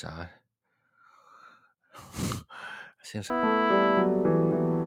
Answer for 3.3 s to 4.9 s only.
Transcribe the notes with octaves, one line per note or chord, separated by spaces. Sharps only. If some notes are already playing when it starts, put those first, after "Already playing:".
Already playing: B3 E4
A3
G3
F#3
E3
E3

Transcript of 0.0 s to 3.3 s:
odd. seems